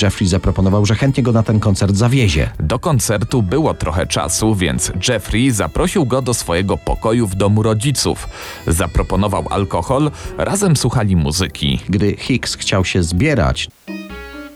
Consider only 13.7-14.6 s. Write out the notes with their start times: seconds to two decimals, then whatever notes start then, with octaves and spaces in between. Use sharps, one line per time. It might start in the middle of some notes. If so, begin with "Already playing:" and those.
13.88 G3 D#4 E4 D#5
14.10 B1 C#4 G#4
14.33 D4